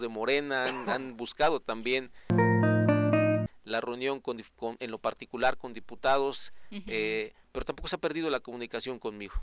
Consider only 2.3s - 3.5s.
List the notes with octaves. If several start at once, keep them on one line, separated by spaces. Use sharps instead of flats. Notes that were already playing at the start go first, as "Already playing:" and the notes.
Already playing: A2 F3
A#4
D#4
D4
D#4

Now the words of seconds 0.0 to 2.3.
de Morena, han, buscado también